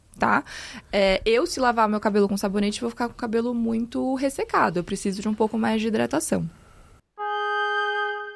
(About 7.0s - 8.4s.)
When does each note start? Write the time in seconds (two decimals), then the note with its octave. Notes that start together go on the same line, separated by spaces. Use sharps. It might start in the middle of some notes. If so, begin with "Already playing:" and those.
7.19 G#4 G6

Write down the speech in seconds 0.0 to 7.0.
tá? É, eu, se lavar meu cabelo com sabonete, vou ficar com o cabelo muito ressecado. Eu preciso de um pouco mais de hidratação.